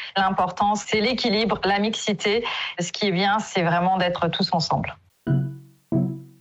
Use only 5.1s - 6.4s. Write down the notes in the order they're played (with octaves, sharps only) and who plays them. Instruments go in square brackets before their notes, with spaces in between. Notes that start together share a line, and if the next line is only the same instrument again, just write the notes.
[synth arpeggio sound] C#3 F#3 B3 E4 F#6
C#3 F#3 B3 E4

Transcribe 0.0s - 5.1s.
L'important, c'est l'équilibre, la mixité. Ce qui est bien, c'est vraiment d'être tous ensemble.